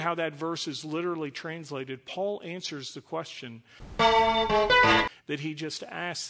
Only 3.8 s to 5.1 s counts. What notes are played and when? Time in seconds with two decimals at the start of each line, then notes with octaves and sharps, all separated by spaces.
3.99 A3
4.49 G#3
4.70 B4
4.83 G#2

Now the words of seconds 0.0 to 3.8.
how that verse is literally translated, Paul answers the question